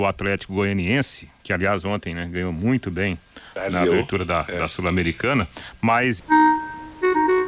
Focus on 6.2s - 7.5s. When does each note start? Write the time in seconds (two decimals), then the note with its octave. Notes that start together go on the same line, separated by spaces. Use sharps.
6.31 D#4
7.03 F#4
7.15 D#4
7.28 F#4